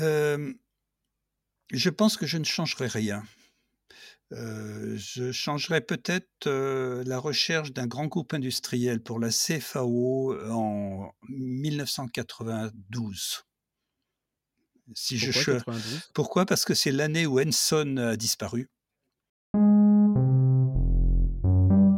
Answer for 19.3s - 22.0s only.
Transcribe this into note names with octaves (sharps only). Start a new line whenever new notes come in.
G#3
C3
F1
F#2
G3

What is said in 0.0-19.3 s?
Je pense que je ne changerai rien. Heu, je changerais peut-être, heu, la recherche d'un grand groupe industriel pour la CFAO en 1992. Si je Pourquoi 92? pourquoi? Parce que c'est l'année où Enson a disparu